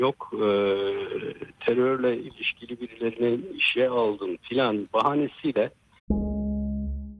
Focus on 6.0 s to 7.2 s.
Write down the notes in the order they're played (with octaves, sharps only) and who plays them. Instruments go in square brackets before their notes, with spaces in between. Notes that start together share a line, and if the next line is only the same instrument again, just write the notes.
[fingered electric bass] C#2 G#3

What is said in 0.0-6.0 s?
yok e, terörle ilişkili birilerini işe aldın filan bahanesiyle